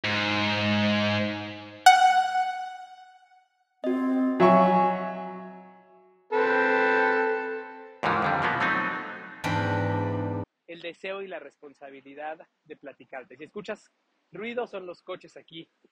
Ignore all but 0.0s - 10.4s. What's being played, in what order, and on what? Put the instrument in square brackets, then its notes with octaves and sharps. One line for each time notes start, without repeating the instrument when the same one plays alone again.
[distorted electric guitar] G#2
[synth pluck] F#5
[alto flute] C4 [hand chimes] F#4 D#5
[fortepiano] F#3 E5 C#6 [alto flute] G#5
[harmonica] C4 A4 B4
[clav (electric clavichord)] D#2 G#2 D3 E3 F3
F2 D3 G3
B2 F3 A#3 B3
F#3 A3 C4 D#4
[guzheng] E2 G#2 D4 G5 B5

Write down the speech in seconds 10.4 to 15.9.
el deseo y la responsabilidad de platicarte. Si escuchas ruido, son los coches aquí